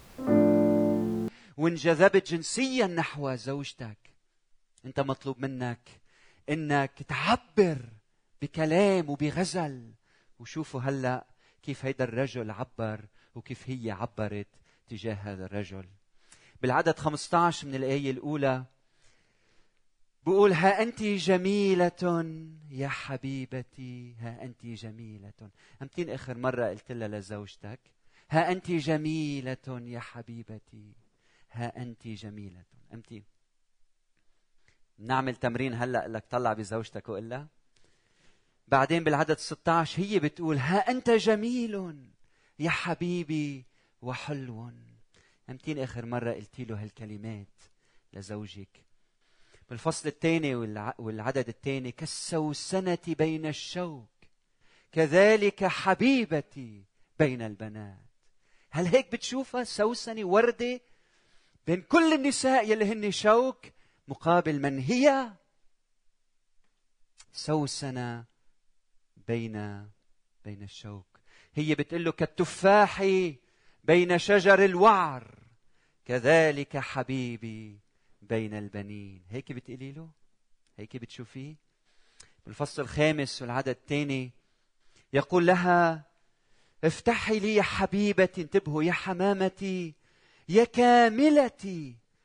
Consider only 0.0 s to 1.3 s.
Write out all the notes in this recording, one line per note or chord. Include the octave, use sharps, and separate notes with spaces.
C4
A2 F3 D4